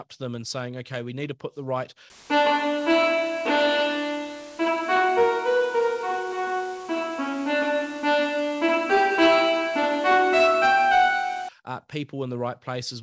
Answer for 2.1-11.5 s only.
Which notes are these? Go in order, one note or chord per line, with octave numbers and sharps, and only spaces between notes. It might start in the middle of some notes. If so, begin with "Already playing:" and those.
D4
E4
D4
E4
F#4
A#4
B4
A#4
F#4
F#4
E4
C#4
D4
D4
E4
G4
E4
D4
F#4
E5
G5
F#5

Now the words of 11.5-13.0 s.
uh, people in the right places.